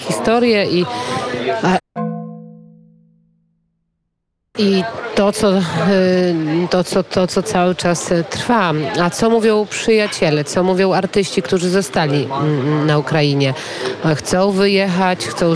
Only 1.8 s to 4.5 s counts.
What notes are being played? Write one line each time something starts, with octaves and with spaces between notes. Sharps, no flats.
E3 A3 B4 F5 C6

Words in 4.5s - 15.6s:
i to co, y, to, co, to, co cały czas y, trwa. A co mówią przyjaciele, co mówią artyści, którzy zostali mm, na Ukrainie? Chcą wyjechać, chcą